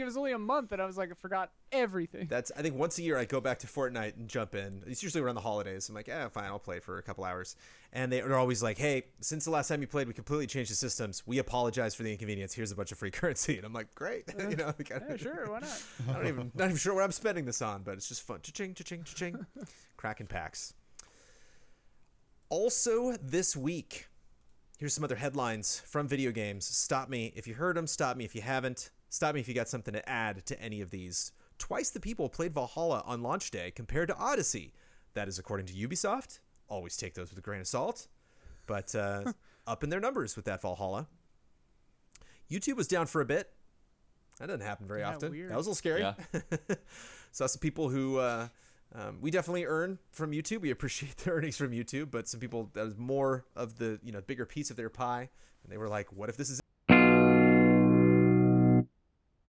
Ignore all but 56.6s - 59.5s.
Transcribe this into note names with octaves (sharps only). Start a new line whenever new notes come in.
B1 B2 F4